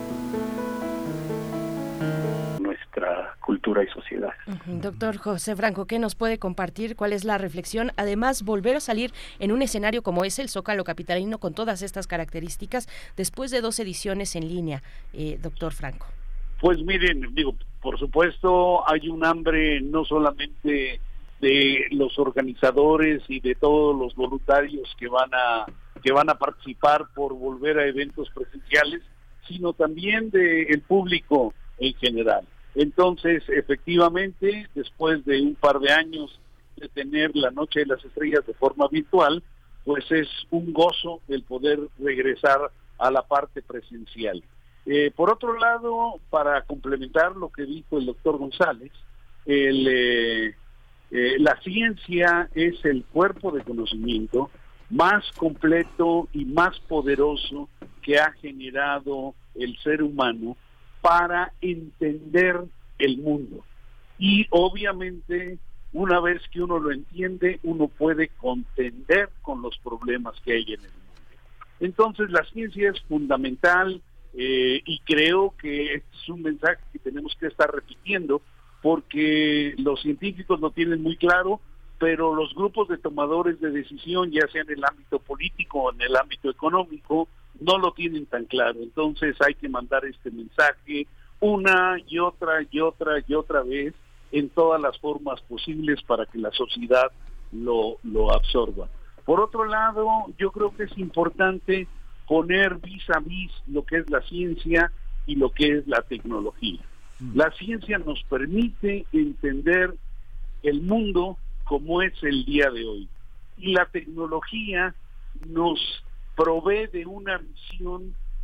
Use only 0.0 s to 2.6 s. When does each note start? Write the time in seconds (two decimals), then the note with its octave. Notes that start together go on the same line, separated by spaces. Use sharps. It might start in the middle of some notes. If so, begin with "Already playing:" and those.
Already playing: B2 A3 E4 B4
0.10 B2
0.33 A3
0.58 B4
0.82 E4
1.06 D#3
1.29 A3
1.53 E4
1.77 C#4
2.01 D#3
2.24 A3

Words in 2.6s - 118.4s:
nuestra cultura y sociedad. Doctor José Franco, ¿qué nos puede compartir? ¿Cuál es la reflexión? Además, volver a salir en un escenario como es el Zócalo Capitalino con todas estas características después de dos ediciones en línea, eh, doctor Franco. Pues miren, digo, por supuesto hay un hambre no solamente de los organizadores y de todos los voluntarios que van a que van a participar por volver a eventos presenciales, sino también del público en general. Entonces, efectivamente, después de un par de años de tener la Noche de las Estrellas de forma virtual, pues es un gozo el poder regresar a la parte presencial. Eh, por otro lado, para complementar lo que dijo el doctor González, eh, eh, la ciencia es el cuerpo de conocimiento más completo y más poderoso que ha generado el ser humano para entender el mundo. Y obviamente, una vez que uno lo entiende, uno puede contender con los problemas que hay en el mundo. Entonces, la ciencia es fundamental eh, y creo que es un mensaje que tenemos que estar repitiendo porque los científicos lo tienen muy claro, pero los grupos de tomadores de decisión, ya sea en el ámbito político o en el ámbito económico, no lo tienen tan claro. Entonces hay que mandar este mensaje una y otra y otra y otra vez en todas las formas posibles para que la sociedad lo, lo absorba. Por otro lado, yo creo que es importante poner vis a vis lo que es la ciencia y lo que es la tecnología. Mm. La ciencia nos permite entender el mundo como es el día de hoy. Y la tecnología nos provee de una visión